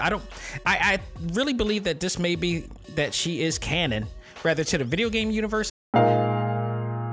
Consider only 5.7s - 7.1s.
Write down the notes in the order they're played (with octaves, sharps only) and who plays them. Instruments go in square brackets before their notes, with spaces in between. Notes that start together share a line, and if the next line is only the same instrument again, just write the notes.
[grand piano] A#2 G#3 D#4 A#4 F5